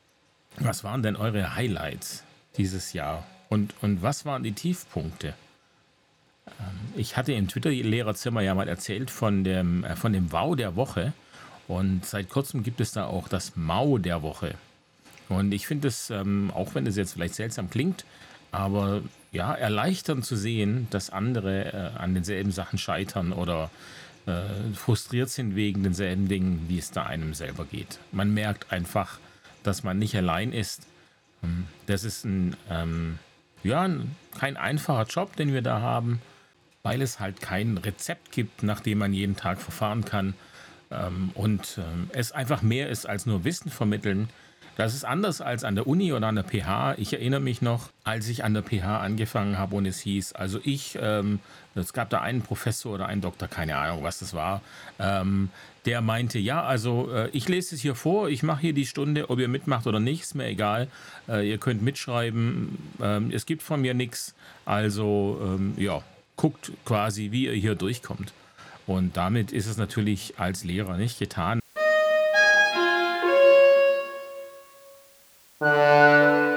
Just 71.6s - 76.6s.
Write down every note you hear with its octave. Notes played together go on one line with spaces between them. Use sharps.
D#5
G#5
F4
C#5
D3 F#6
B4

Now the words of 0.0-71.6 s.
Was waren denn eure Highlights dieses Jahr? Und, und was waren die Tiefpunkte? Ähm, ich hatte im Twitter-Lehrerzimmer ja mal erzählt von dem, äh, von dem Wow der Woche. Und seit kurzem gibt es da auch das Mau der Woche. Und ich finde es, ähm, auch wenn es jetzt vielleicht seltsam klingt, aber ja, erleichternd zu sehen, dass andere äh, an denselben Sachen scheitern oder äh, frustriert sind wegen denselben Dingen, wie es da einem selber geht. Man merkt einfach, dass man nicht allein ist. Ähm, das ist ein, ähm, ja, kein einfacher Job, den wir da haben weil es halt kein Rezept gibt, nach dem man jeden Tag verfahren kann. Ähm, und ähm, es einfach mehr ist als nur Wissen vermitteln. Das ist anders als an der Uni oder an der PH. Ich erinnere mich noch, als ich an der PH angefangen habe und es hieß, also ich, ähm, es gab da einen Professor oder einen Doktor, keine Ahnung, was das war, ähm, der meinte, ja, also äh, ich lese es hier vor, ich mache hier die Stunde, ob ihr mitmacht oder nicht, ist mir egal. Äh, ihr könnt mitschreiben, es gibt von mir nichts. Also ja, guckt quasi, wie ihr hier durchkommt. Und damit ist es natürlich als Lehrer nicht getan.